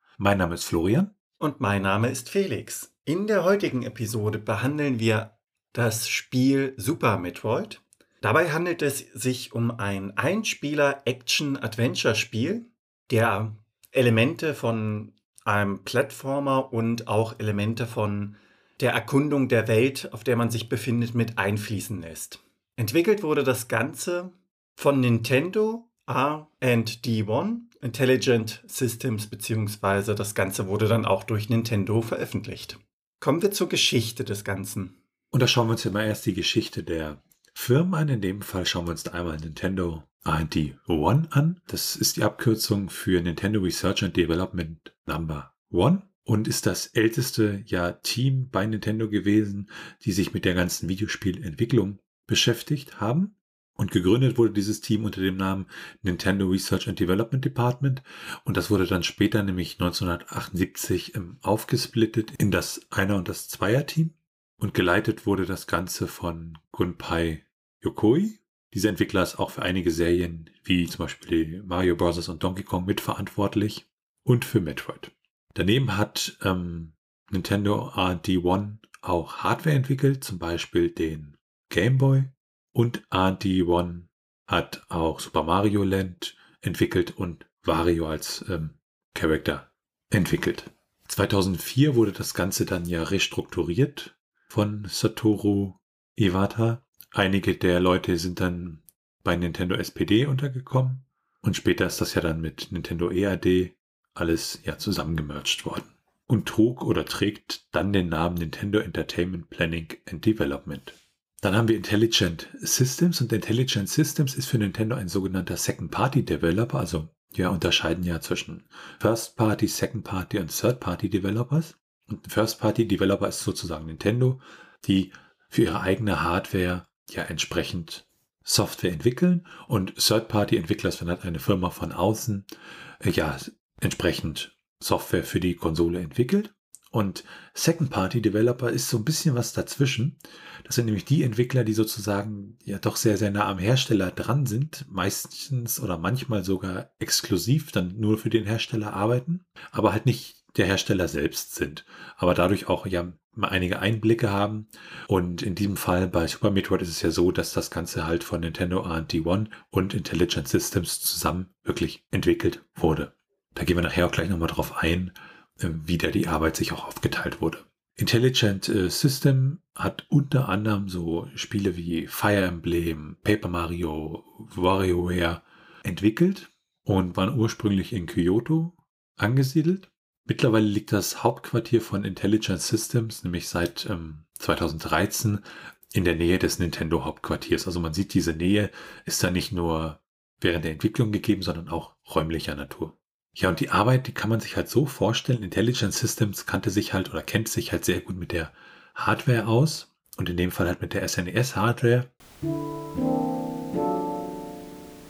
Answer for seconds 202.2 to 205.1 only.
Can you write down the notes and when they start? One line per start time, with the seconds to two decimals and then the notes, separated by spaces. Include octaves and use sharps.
202.42 D3 E4
202.95 E3 A#3 C4 D4
203.73 F#3 D4 F4 A4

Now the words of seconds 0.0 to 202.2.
Mein Name ist Florian. Und mein Name ist Felix. In der heutigen Episode behandeln wir das Spiel Super Metroid. Dabei handelt es sich um ein Einspieler-Action-Adventure-Spiel, der Elemente von einem Plattformer und auch Elemente von der Erkundung der Welt, auf der man sich befindet, mit einfließen lässt. Entwickelt wurde das Ganze von Nintendo R&D1 Intelligent Systems beziehungsweise das Ganze wurde dann auch durch Nintendo veröffentlicht. Kommen wir zur Geschichte des Ganzen. Und da schauen wir uns immer erst die Geschichte der Firmen an. In dem Fall schauen wir uns einmal Nintendo R&D 1 an. Das ist die Abkürzung für Nintendo Research and Development Number 1 und ist das älteste ja Team bei Nintendo gewesen, die sich mit der ganzen Videospielentwicklung beschäftigt haben. Und gegründet wurde dieses Team unter dem Namen Nintendo Research and Development Department. Und das wurde dann später, nämlich 1978, ähm, aufgesplittet in das Einer- und das Zweier-Team. Und geleitet wurde das Ganze von Gunpei Yokoi. Dieser Entwickler ist auch für einige Serien wie zum Beispiel Mario Bros. und Donkey Kong mitverantwortlich und für Metroid. Daneben hat ähm, Nintendo RD1 auch Hardware entwickelt, zum Beispiel den Game Boy und RD1 hat auch Super Mario Land entwickelt und Wario als ähm, Charakter entwickelt. 2004 wurde das Ganze dann ja restrukturiert von Satoru Iwata. Einige der Leute sind dann bei Nintendo SPD untergekommen und später ist das ja dann mit Nintendo EAD alles ja zusammengemerged worden und trug oder trägt dann den Namen Nintendo Entertainment Planning and Development. Dann haben wir Intelligent Systems und Intelligent Systems ist für Nintendo ein sogenannter Second-Party-Developer. Also wir unterscheiden ja zwischen First-Party, Second-Party und Third-Party-Developers. Und First-Party-Developer ist sozusagen Nintendo, die für ihre eigene Hardware ja entsprechend Software entwickeln und Third-Party-Entwickler ist dann halt eine Firma von außen, äh, ja, entsprechend Software für die Konsole entwickelt. Und Second-Party-Developer ist so ein bisschen was dazwischen. Das sind nämlich die Entwickler, die sozusagen ja doch sehr, sehr nah am Hersteller dran sind, meistens oder manchmal sogar exklusiv dann nur für den Hersteller arbeiten, aber halt nicht der Hersteller selbst sind, aber dadurch auch ja mal einige Einblicke haben. Und in diesem Fall bei Super Metroid ist es ja so, dass das Ganze halt von Nintendo R&D 1 und Intelligent Systems zusammen wirklich entwickelt wurde. Da gehen wir nachher auch gleich nochmal drauf ein, wie da die Arbeit sich auch aufgeteilt wurde. Intelligent äh, System hat unter anderem so Spiele wie Fire Emblem, Paper Mario, WarioWare entwickelt und waren ursprünglich in Kyoto angesiedelt. Mittlerweile liegt das Hauptquartier von Intelligent Systems, nämlich seit ähm, 2013, in der Nähe des Nintendo Hauptquartiers. Also man sieht, diese Nähe ist da nicht nur während der Entwicklung gegeben, sondern auch räumlicher Natur. Ja, und die Arbeit, die kann man sich halt so vorstellen. Intelligent Systems kannte sich halt oder kennt sich halt sehr gut mit der Hardware aus und in dem Fall halt mit der SNES-Hardware.